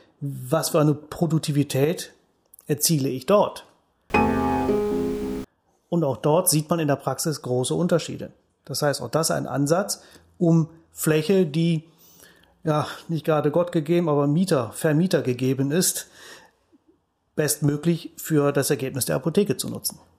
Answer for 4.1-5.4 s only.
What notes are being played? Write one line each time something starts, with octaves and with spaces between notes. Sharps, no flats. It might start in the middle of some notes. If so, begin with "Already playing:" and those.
E2 C3 A3 D#7
G#3
F2
C2